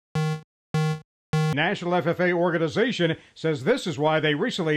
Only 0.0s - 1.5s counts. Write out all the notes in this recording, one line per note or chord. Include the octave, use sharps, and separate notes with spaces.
D#3
D#3
D#3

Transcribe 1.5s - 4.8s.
National FFA organization, says this is why they recently